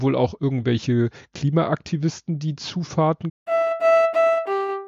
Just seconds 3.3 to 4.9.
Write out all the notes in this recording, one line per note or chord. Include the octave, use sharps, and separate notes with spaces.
E5
E5
E5
G4